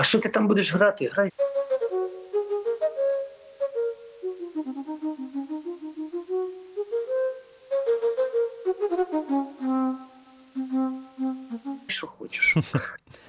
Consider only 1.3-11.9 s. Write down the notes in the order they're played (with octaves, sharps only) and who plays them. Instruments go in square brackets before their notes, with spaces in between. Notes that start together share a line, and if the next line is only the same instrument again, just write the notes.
[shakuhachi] C#5
C#5
C5
A#4
F#4
G#4
G#4
A#4
D#5
C#5
C#5
A#4
F#4
F4
D#4
C4
C#4
D#4
D#4
C4
C#4
D#4
F4
D#4
D#4
F4
F#4
G#4
A#4
C5
C#5
A#4
A#4
C5
A#4
F#4
G#4
F4
F#4
D#4
C#4
C4
C4
C4
C4
A#3
C#4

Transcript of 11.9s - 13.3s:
що хочеш.